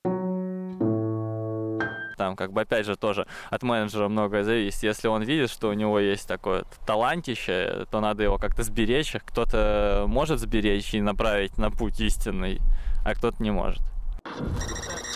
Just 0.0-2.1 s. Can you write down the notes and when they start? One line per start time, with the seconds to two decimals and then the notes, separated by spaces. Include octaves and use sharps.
0.05 F#3
0.81 A2
1.80 G6